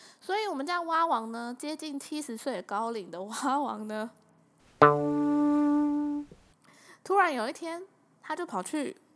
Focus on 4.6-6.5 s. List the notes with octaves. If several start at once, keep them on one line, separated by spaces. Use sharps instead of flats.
D3 D4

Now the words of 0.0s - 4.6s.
所以，我们家蛙王呢，接近七十岁高龄的蛙王呢，